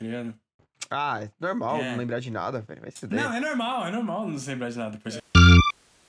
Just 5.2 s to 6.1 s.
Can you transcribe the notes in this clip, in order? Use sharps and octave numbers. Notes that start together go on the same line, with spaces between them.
F2 D6 F6